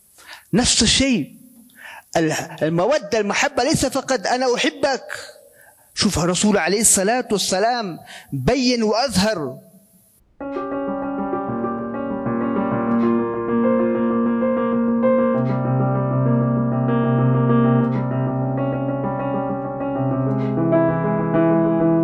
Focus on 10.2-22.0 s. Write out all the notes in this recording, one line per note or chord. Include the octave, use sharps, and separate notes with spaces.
C#4
G4
C#4
G3
C#4
G3
G4
A#2
G4
G4
C#4
G3
A#2
C#4
G3
A#2
A#3
F4
A#3
F4
A#3
C5
F4
A#3
A#3
A#3
C5
A#3
A#3
A#3
C5
A#3
C3
G3
C3
G3
G3
C3
A#3
A#3
G3
C3
A#3
C3
C3
A#3
A#3
C3
C3
G3
C3
C3
C#4
C#4
C#4
C#4
G3
C#4
G3
G3
C#4
C#4
C3
C3
G#3
G#3
E3
E4
E3
G#3
E3
E3
G#3
G#3
E3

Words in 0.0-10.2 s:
نفس الشيء. المودة المحبة ليس فقط أنا أحبك. شوف الرسول عليه الصلاة والسلام بين وأظهر